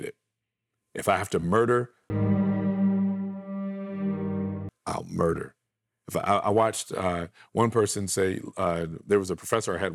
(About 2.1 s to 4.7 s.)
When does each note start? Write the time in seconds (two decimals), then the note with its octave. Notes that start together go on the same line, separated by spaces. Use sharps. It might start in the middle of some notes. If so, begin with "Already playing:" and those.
Already playing: G#2 D#3 G3
3.33 G3
3.89 G2 D#3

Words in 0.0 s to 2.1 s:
it. If I have to murder,